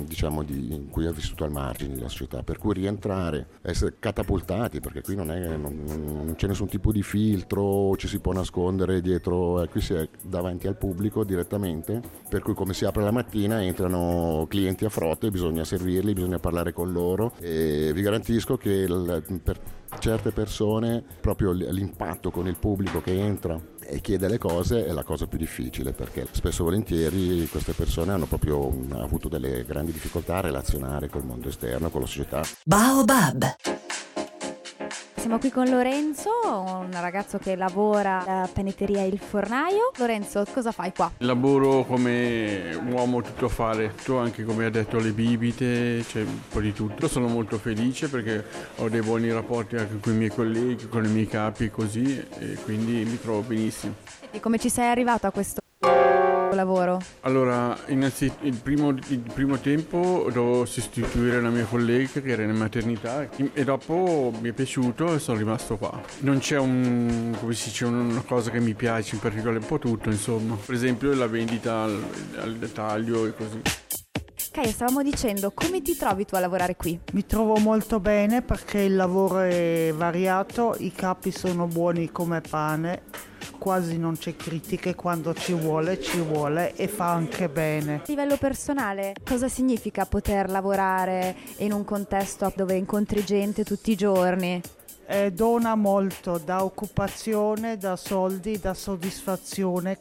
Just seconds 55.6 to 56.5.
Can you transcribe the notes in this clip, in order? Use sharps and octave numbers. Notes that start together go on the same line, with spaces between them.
F#3 G4 G#4 C5 F5 C#6 D6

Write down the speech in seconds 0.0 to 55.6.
diciamo di, in cui ha vissuto al margine della società. Per cui rientrare, essere catapultati perché qui non, è, non, non c'è nessun tipo di filtro, ci si può nascondere dietro, eh, qui si è davanti al pubblico direttamente per cui come si apre la mattina entrano clienti a frotte, bisogna servirli, bisogna parlare con loro e vi garantisco che il- per certe persone proprio l'impatto con il pubblico che entra e chiede le cose è la cosa più difficile perché spesso e volentieri queste persone hanno proprio avuto delle grandi difficoltà a relazionare col mondo esterno, con la società. Baobab. Siamo qui con Lorenzo, un ragazzo che lavora alla panetteria Il Fornaio. Lorenzo, cosa fai qua? Lavoro come uomo tuttofare, tutto anche come ha detto le bibite, c'è un po' di tutto. Sono molto felice perché ho dei buoni rapporti anche con i miei colleghi, con i miei capi così e quindi mi trovo benissimo. E come ci sei arrivato a questo